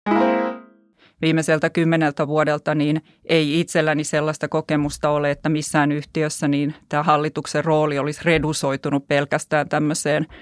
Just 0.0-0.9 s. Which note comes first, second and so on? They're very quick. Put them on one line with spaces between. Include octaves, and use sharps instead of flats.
G#3 E4 A#3 C4